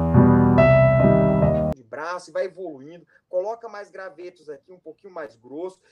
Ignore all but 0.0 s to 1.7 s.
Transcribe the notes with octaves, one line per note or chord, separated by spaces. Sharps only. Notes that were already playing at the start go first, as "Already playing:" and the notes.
Already playing: E2
B2 G3 B3
C2 E5
C3 D#3 G3 D#5
D#2 D#5